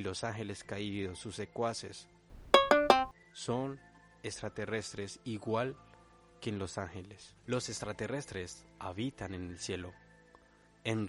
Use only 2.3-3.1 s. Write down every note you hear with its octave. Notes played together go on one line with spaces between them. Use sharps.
C#5
D4
C4